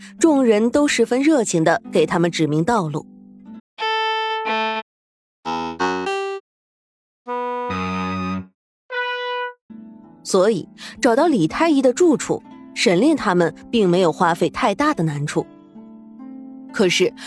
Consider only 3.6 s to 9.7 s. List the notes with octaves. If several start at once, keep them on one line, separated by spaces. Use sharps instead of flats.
A4
A3
E2
F#2
G4
B3
F#2 D#6
B4